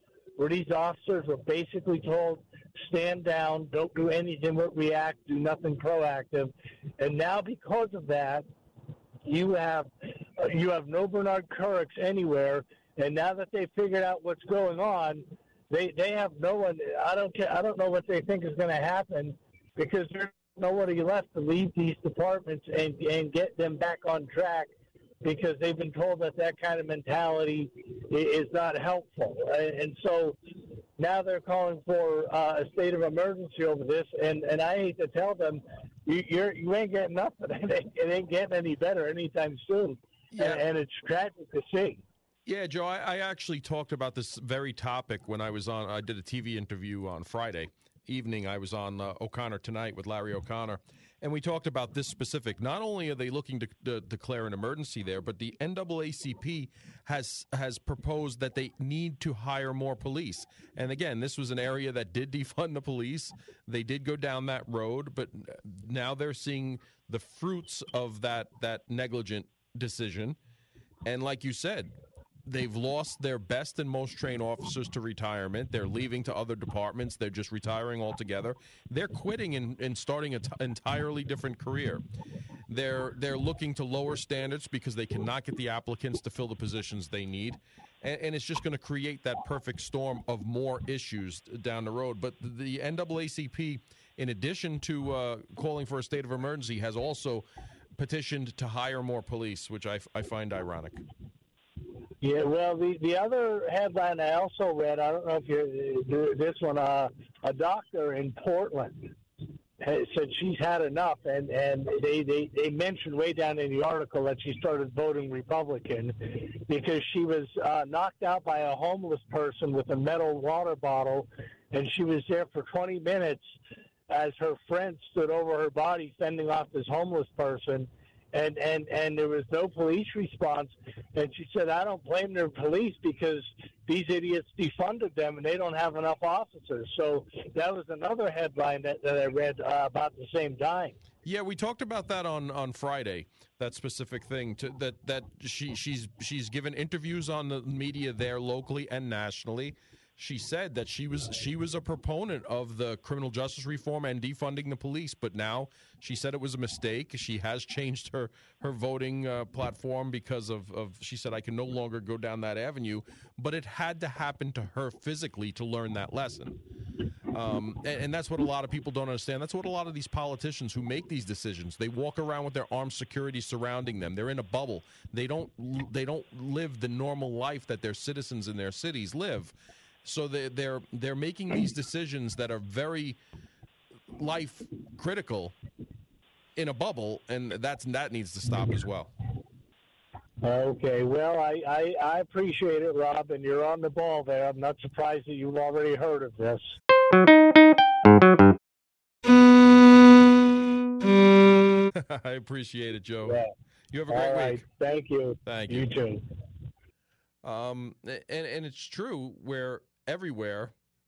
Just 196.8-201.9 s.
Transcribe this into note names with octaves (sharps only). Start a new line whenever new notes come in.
C5
F#3
D#4
D#4
G5
G#2
F#3
G2
B3
G3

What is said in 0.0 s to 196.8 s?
where these officers were basically told, stand down, don't do anything but react, do nothing proactive. And now because of that, you have uh, you have no Bernard Keriks anywhere. And now that they figured out what's going on, they they have no one. I don't care. I don't know what they think is going to happen because there's nobody left to lead these departments and and get them back on track because they've been told that that kind of mentality is not helpful. And so now they're calling for uh, a state of emergency over this. And, and I hate to tell them, you, you're, you ain't getting nothing. It ain't, it ain't getting any better anytime soon. Yeah. And, and it's tragic to see. Yeah, Joe, I, I, actually talked about this very topic when I was on. I did a TV interview on Friday evening. I was on uh, O'Connor tonight with Larry O'Connor, and we talked about this specific. Not only are they looking to, to declare an emergency there, but the NAACP has has proposed that they need to hire more police. And again, this was an area that did defund the police. They did go down that road, but now they're seeing the fruits of that that negligent decision. And like you said, they've lost their best and most trained officers to retirement. They're leaving to other departments. They're just retiring altogether. They're quitting and, and starting an t- entirely different career. They're they're looking to lower standards because they cannot get the applicants to fill the positions they need, and, and it's just going to create that perfect storm of more issues down the road. But the NAACP, in addition to uh, calling for a state of emergency, has also petitioned to hire more police, which I, I find ironic. Yeah, well, the the other headline I also read, I don't know if you this one, uh, a doctor in Portland said she's had enough, and and they, they they mentioned way down in the article that she started voting Republican because she was uh, knocked out by a homeless person with a metal water bottle, and she was there for 20 minutes as her friend stood over her body fending off this homeless person and and and there was no police response. And she said, "I don't blame the police because these idiots defunded them and they don't have enough officers." So that was another headline that, that I read uh, about the same time. Yeah, we talked about that on, on Friday. That specific thing to, that that she she's she's given interviews on the media there locally and nationally she said that she was she was a proponent of the criminal justice reform and defunding the police, but now she said it was a mistake. She has changed her her voting uh, platform because of, of she said I can no longer go down that avenue, but it had to happen to her physically to learn that lesson. Um, and, and, that's what a lot of people don't understand. That's what a lot of these politicians who make these decisions. They walk around with their armed security surrounding them. They're in a bubble. They don't they don't live the normal life that their citizens in their cities live. So they, they're they're making these decisions that are very life critical in a bubble, and that's that needs to stop as well. Okay, well, I, I, I, appreciate it, Rob, and you're on the ball there. I'm not surprised that you've already heard of this.